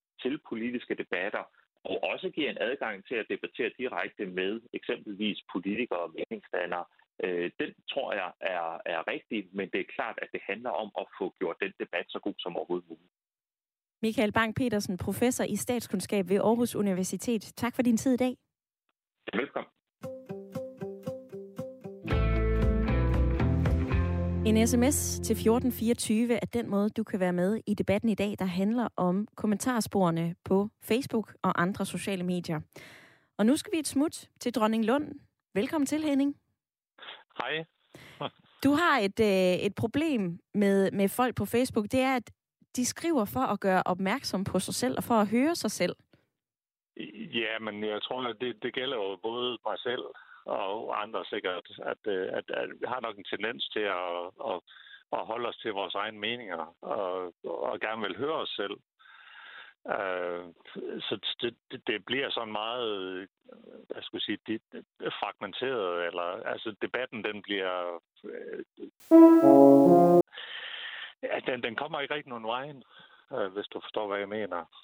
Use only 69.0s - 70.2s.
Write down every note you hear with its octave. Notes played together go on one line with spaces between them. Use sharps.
E4
C#3
F3